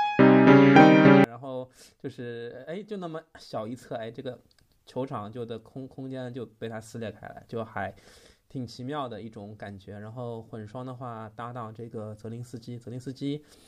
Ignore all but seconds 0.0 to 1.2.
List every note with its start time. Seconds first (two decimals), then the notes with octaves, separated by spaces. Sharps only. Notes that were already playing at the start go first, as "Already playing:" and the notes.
Already playing: G#5
0.19 C3 G3 C4 D#4
0.47 C#3 G3 C#4
0.75 D#3 G3 C4 D#4 G5
1.05 C#3 G3 C#4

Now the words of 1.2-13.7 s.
然后就是哎，就那么小一侧，哎，这个球场就的空空间就被他撕裂开来，就还挺奇妙的一种感觉。然后混双的话，搭档这个泽林斯基，泽林斯基，